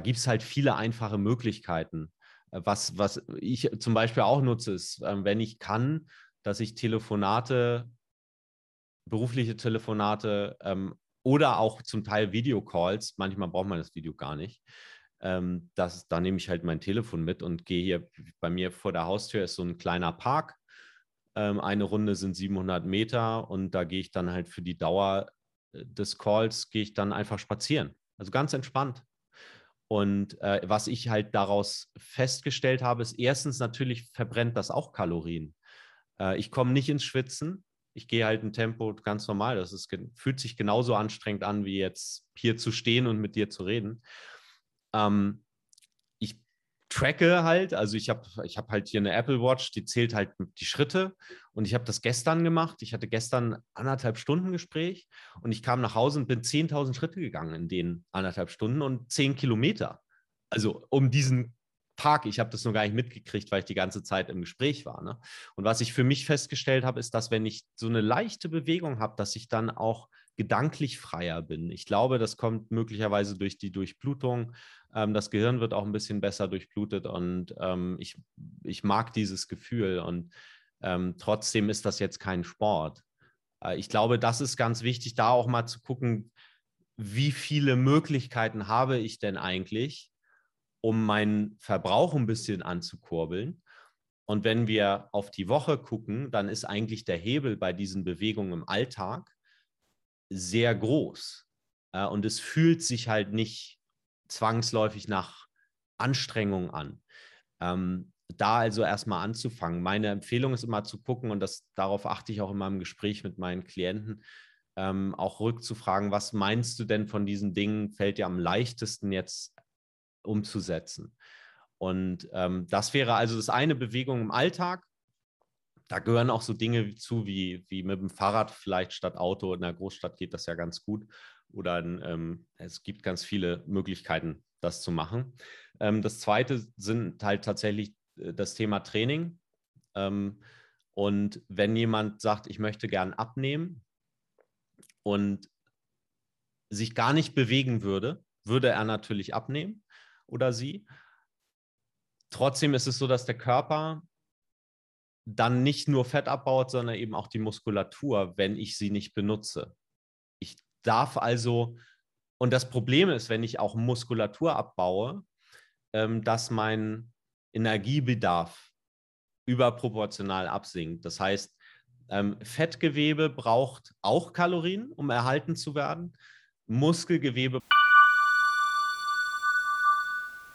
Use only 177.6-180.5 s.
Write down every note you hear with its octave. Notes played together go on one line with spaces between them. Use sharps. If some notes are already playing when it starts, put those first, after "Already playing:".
D6 F#6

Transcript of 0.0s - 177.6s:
gibt es halt viele einfache Möglichkeiten. Äh, was, was ich zum Beispiel auch nutze, ist, ähm, wenn ich kann, dass ich Telefonate, berufliche Telefonate ähm, oder auch zum Teil Videocalls. Manchmal braucht man das Video gar nicht. Ähm, das, da nehme ich halt mein Telefon mit und gehe hier bei mir vor der Haustür ist so ein kleiner Park. Ähm, eine Runde sind 700 Meter und da gehe ich dann halt für die Dauer äh, des Calls gehe ich dann einfach spazieren. Also ganz entspannt. Und äh, was ich halt daraus festgestellt habe, ist erstens natürlich verbrennt das auch Kalorien. Äh, ich komme nicht ins Schwitzen ich gehe halt ein Tempo ganz normal. Das ist, fühlt sich genauso anstrengend an, wie jetzt hier zu stehen und mit dir zu reden. Ähm, ich tracke halt, also ich habe ich hab halt hier eine Apple Watch, die zählt halt die Schritte und ich habe das gestern gemacht. Ich hatte gestern anderthalb Stunden Gespräch und ich kam nach Hause und bin 10.000 Schritte gegangen in den anderthalb Stunden und 10 Kilometer. Also um diesen Tag. Ich habe das nur gar nicht mitgekriegt, weil ich die ganze Zeit im Gespräch war. Ne? Und was ich für mich festgestellt habe, ist, dass wenn ich so eine leichte Bewegung habe, dass ich dann auch gedanklich freier bin. Ich glaube, das kommt möglicherweise durch die Durchblutung. Ähm, das Gehirn wird auch ein bisschen besser durchblutet und ähm, ich, ich mag dieses Gefühl. Und ähm, trotzdem ist das jetzt kein Sport. Äh, ich glaube, das ist ganz wichtig, da auch mal zu gucken, wie viele Möglichkeiten habe ich denn eigentlich, um meinen Verbrauch ein bisschen anzukurbeln. Und wenn wir auf die Woche gucken, dann ist eigentlich der Hebel bei diesen Bewegungen im Alltag sehr groß. Und es fühlt sich halt nicht zwangsläufig nach Anstrengung an. Ähm, da also erstmal anzufangen. Meine Empfehlung ist immer zu gucken, und das, darauf achte ich auch in meinem Gespräch mit meinen Klienten, ähm, auch rückzufragen, was meinst du denn von diesen Dingen, fällt dir am leichtesten jetzt umzusetzen? Und ähm, das wäre also das eine Bewegung im Alltag. Da gehören auch so Dinge zu, wie, wie mit dem Fahrrad vielleicht statt Auto. In der Großstadt geht das ja ganz gut. Oder ähm, es gibt ganz viele Möglichkeiten, das zu machen. Ähm, das zweite sind halt tatsächlich äh, das Thema Training. Ähm, und wenn jemand sagt, ich möchte gern abnehmen und sich gar nicht bewegen würde, würde er natürlich abnehmen oder sie. Trotzdem ist es so, dass der Körper dann nicht nur Fett abbaut, sondern eben auch die Muskulatur, wenn ich sie nicht benutze. Ich darf also, und das Problem ist, wenn ich auch Muskulatur abbaue, ähm, dass mein Energiebedarf überproportional absinkt. Das heißt, ähm, Fettgewebe braucht auch Kalorien, um erhalten zu werden. Muskelgewebe